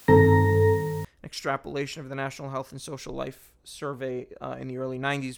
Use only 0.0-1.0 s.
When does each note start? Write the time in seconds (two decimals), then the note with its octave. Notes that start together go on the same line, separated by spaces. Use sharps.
0.08 G2 D#3 C4 A4 A#5 A#6